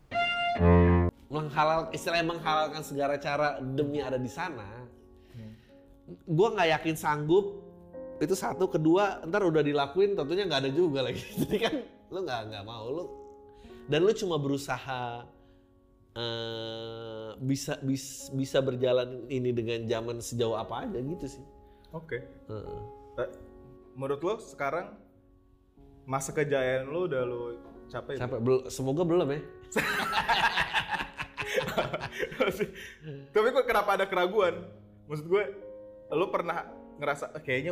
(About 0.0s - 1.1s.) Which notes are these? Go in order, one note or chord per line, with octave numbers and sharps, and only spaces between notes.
F5
F2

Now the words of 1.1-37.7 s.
menghalal istilahnya menghalalkan segala cara demi ada di sana, gua nggak yakin sanggup itu satu kedua ntar udah dilakuin tentunya nggak ada juga lagi jadi kan lu nggak nggak mau lu dan lu cuma berusaha eh, bisa bis, bisa berjalan ini dengan zaman sejauh apa aja gitu sih Oke. Heeh. Eh, Menurut lo sekarang masa kejayaan lo udah lo capai? sampai bel- semoga belum ya tapi kok kenapa ada keraguan? Maksud gue, lo pernah ngerasa "Eh, kayaknya